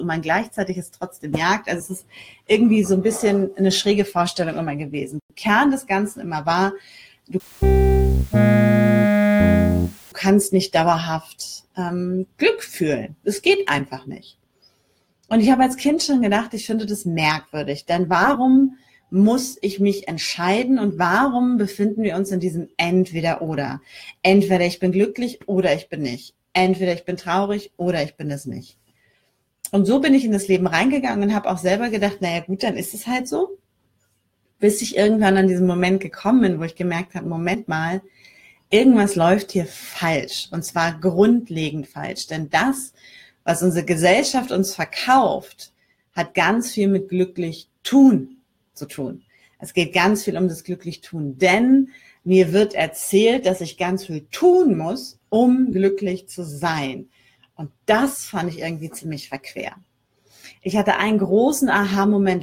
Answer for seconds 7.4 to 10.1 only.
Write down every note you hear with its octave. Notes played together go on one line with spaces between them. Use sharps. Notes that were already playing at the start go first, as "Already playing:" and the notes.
C2 G4
A#2 G#3
F2